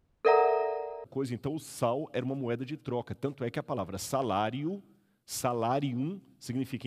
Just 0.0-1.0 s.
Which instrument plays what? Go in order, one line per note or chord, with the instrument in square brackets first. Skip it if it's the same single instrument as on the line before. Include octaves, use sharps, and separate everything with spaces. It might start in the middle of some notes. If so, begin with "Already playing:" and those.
[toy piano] A4 A#4 D5 E5 F#5 A#5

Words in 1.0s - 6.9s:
coisa, então o sal era uma moeda de troca. Tanto é que a palavra salário, salarium, significa